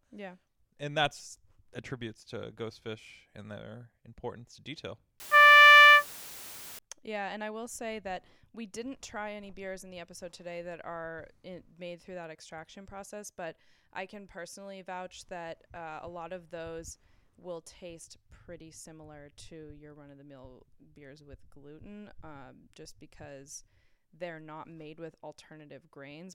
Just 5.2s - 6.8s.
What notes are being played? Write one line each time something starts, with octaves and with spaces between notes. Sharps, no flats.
D5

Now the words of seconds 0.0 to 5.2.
Yeah. and that's attributes to ghost fish and their importance to detail.